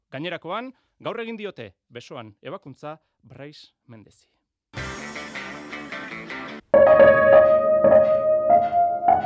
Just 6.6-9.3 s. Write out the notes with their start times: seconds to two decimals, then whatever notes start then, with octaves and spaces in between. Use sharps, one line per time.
6.74 C#5
6.87 D#5
6.99 C#5
7.33 D#5
7.84 C#5
7.91 D#5
8.50 F5
9.08 F#5